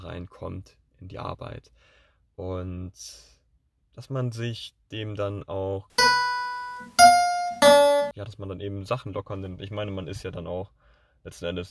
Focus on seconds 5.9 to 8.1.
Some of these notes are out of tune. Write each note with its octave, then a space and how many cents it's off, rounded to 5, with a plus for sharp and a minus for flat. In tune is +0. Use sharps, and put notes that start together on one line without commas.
B4 +0
F5 +20
D4 -40